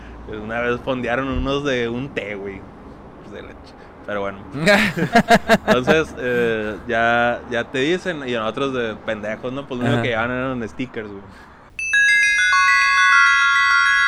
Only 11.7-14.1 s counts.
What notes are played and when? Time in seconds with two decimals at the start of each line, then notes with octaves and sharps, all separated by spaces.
11.79 E7
11.93 G#6
12.08 C7
12.23 D#7
12.38 F#6
12.53 C#6
12.68 B6
12.82 D#7
12.98 F#6
13.12 F6
13.26 G#6
13.42 F6
13.56 B6
13.71 F6
13.86 G#6